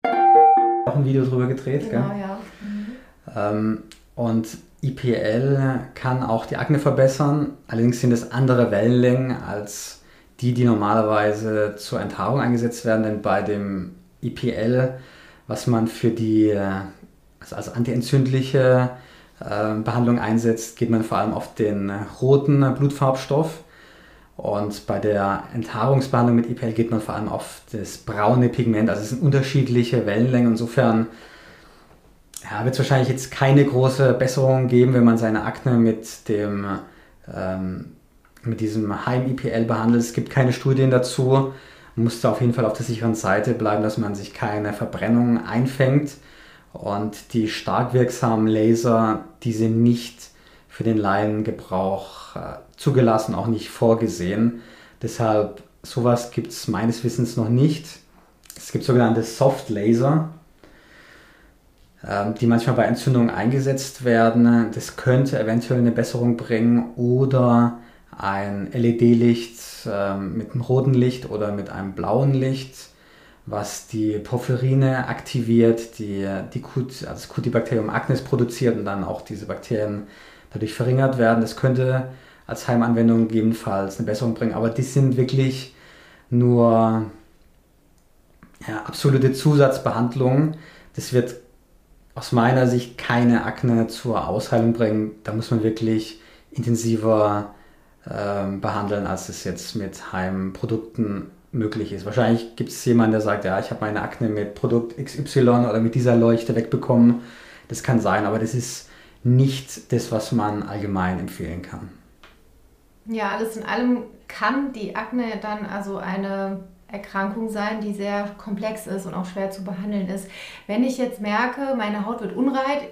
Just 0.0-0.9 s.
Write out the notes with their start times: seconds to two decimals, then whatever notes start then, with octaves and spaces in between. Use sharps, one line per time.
0.04 F5
0.12 F4 G5
0.35 A#4
0.57 F4